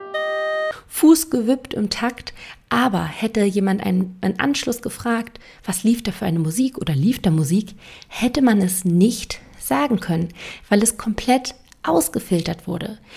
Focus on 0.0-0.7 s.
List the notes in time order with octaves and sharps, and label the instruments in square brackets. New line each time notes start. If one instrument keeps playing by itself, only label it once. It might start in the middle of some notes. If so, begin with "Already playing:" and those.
Already playing: [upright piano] G4
[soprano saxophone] D#5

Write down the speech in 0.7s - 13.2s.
Fuß gewippt im Takt. Aber hätte jemand einen, einen Anschluss gefragt, was lief da für eine Musik oder lief da Musik, hätte man es nicht sagen können, weil es komplett ausgefiltert wurde.